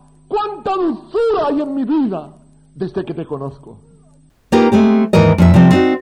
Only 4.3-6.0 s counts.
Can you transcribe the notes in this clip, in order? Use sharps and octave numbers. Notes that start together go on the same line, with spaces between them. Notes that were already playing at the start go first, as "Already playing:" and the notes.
A#3 D#4 F4 G4 A#4 B4
G#3 A3 C4 G4
D#2 G#2 E3 E4 A#4 D#5
F2 A#2 E5
C3 F3 G3 C4
C4 D#4 F#4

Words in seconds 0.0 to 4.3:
cuánta dulzura hay en mi vida desde que te conozco.